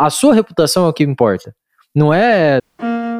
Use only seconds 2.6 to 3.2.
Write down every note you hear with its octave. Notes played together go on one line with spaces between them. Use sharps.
A#3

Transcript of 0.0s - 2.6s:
a sua reputação é o que importa. Não é